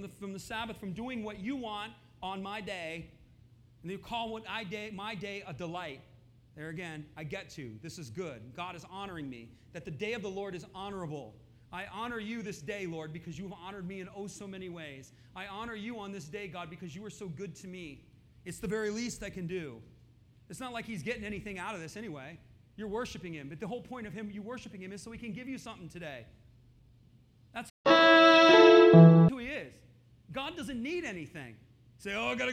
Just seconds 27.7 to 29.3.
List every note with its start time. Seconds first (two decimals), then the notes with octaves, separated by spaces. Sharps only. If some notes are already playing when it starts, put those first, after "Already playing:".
27.86 E4 C#5
28.49 F4 A4
28.93 E3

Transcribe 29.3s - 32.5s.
who he is. God doesn't need anything. Say, oh, I got to